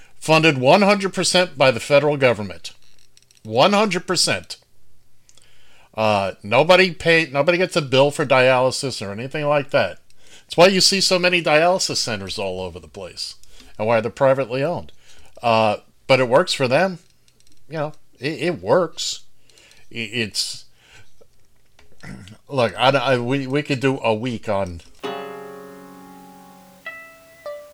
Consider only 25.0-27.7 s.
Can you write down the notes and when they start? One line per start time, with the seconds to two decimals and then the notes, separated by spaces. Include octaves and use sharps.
25.04 C#3 F#3 G3 C4 C#4 G#4 F#5 A5
26.86 E5
27.46 D5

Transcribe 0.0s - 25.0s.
funded 100% by the federal government. 100%. Uh, nobody pay, nobody gets a bill for dialysis or anything like that. That's why you see so many dialysis centers all over the place, and why they're privately owned. Uh, but it works for them. You know, it, it works. I- It's look, I, I, we we could do a week on